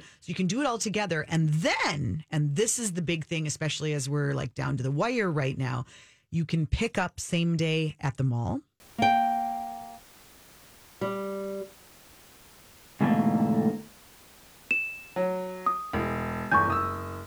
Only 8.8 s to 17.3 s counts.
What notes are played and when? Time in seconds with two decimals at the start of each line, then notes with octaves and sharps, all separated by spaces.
8.98 A#3 G5
11.01 G3
13.01 G#2 B2 D3 E3 A3 A#3
14.71 E7
15.16 F#3
15.66 D#6
15.93 E1
16.52 G1 E2 G#5 C#6 G6
16.68 F#1 D#6 E6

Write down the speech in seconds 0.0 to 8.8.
them. So you can do it all together. And then, and this is the big thing, especially as we're like down to the wire right now, you can pick up same day at the mall